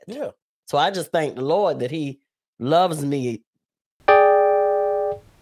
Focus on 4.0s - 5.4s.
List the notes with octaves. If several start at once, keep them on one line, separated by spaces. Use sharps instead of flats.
G#4 D5 G5